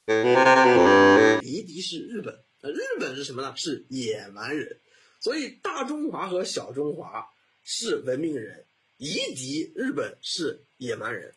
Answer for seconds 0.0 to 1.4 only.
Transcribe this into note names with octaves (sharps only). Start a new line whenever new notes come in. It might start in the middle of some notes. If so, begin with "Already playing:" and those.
A2
B2
C3
C3
C3
B2
F2
G2
A2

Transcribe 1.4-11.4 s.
夷狄是日本，那，日本是什么呢？是野蛮人。所以大中华和小中华是文明人，夷狄日本是野蛮人。